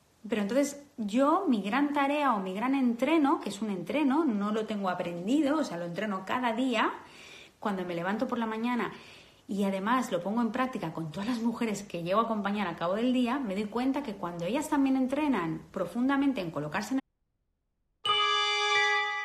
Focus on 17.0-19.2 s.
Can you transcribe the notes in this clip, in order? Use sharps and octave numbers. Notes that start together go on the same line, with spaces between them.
G#4 D6 D#6 F#7
B6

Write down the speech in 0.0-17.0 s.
Pero entonces yo, mi gran tarea o mi gran entreno, que es un entreno, no lo tengo aprendido, o sea, lo entreno cada día, cuando me levanto por la mañana y además lo pongo en práctica con todas las mujeres que llevo a acompañar a cabo del día, me doy cuenta que cuando ellas también entrenan profundamente en colocarse en